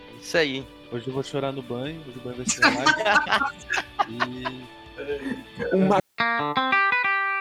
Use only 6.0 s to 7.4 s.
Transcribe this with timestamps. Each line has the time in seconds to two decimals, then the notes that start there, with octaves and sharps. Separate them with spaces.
6.20 A#3
6.39 D3
6.57 C4
6.72 G4
6.92 B4
7.04 G4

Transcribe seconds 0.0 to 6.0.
Isso aí. Hoje eu vou chorar no banho, hoje o banho vai ser lágrima. e. Uma